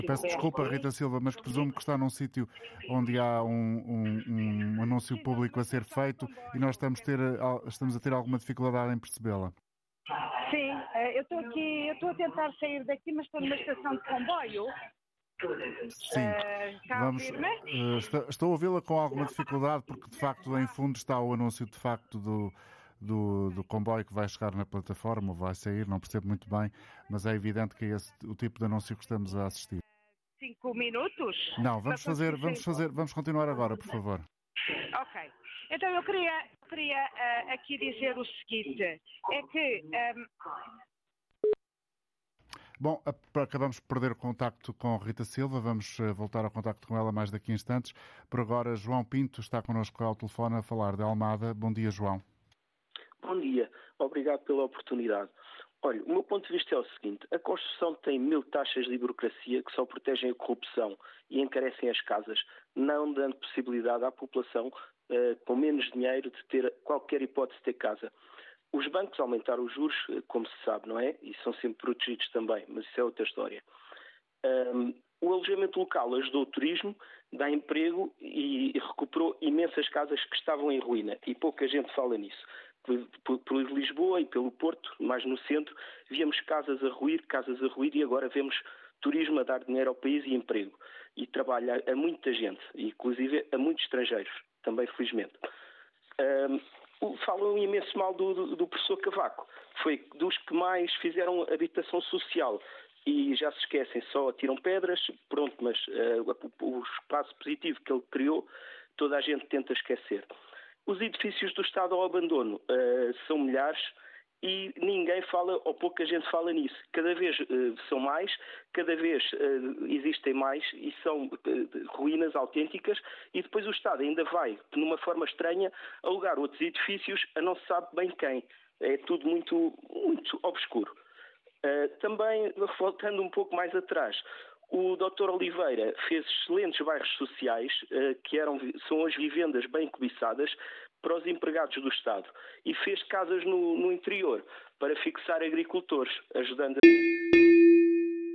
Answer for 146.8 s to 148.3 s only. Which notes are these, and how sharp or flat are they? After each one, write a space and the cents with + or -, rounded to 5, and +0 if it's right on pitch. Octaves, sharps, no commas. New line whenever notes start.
E4 +35
E4 +45